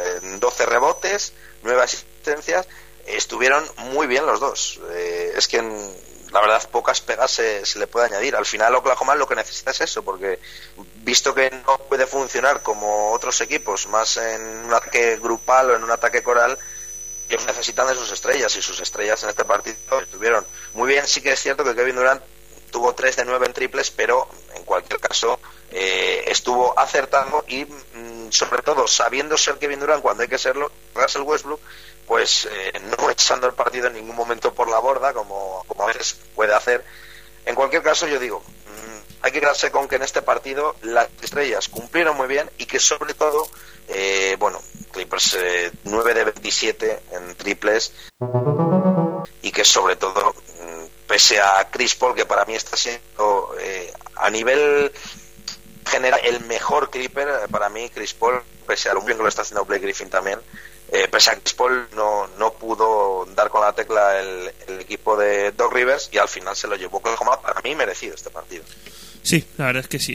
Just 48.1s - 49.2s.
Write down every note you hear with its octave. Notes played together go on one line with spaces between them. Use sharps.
B2
B2
D3
E3
F#3
F#3
E3